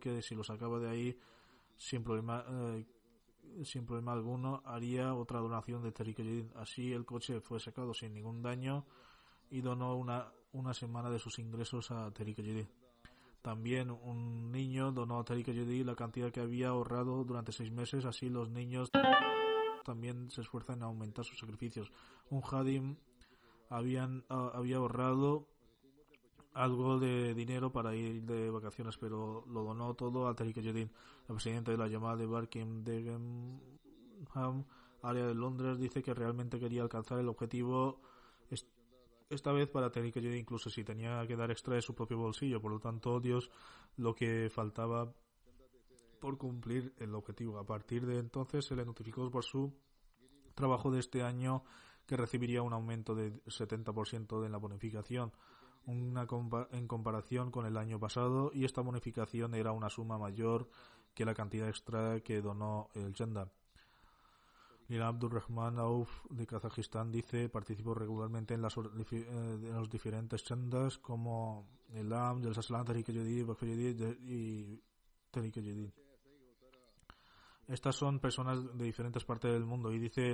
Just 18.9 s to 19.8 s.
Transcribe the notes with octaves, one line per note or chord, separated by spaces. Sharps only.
C#4
C4
D5
A4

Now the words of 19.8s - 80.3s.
también se esfuerzan en aumentar sus sacrificios. Un Hadim habían, ah, había ahorrado algo de dinero para ir de vacaciones, pero lo donó todo a Tariq Yedin. El presidente de la llamada de Barking Degenham, área de Londres, dice que realmente quería alcanzar el objetivo esta vez para Tariq Yedin, incluso si tenía que dar extra de su propio bolsillo. Por lo tanto, Dios lo que faltaba por cumplir el objetivo. A partir de entonces se le notificó por su trabajo de este año que recibiría un aumento de 70% de la bonificación una en comparación con el año pasado y esta bonificación era una suma mayor que la cantidad extra que donó el Chanda. Lila Abdurrahman Auf de Kazajistán dice participó regularmente en, las, eh, los diferentes chandas como el AM, el Saslan, Tariq y Tariq estas son personas de diferentes partes del mundo y dice